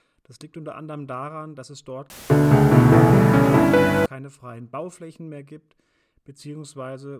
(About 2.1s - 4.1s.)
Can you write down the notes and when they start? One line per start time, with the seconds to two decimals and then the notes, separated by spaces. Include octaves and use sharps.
2.30 D2 B2 D3
2.51 C#2 C#3 A3
2.71 B1 B2 E4
2.92 A1 A2 E3
3.13 G3
3.33 C#4
3.54 G1 G2 E4
3.73 B4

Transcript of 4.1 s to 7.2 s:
keine freien Bauflächen mehr gibt, beziehungsweise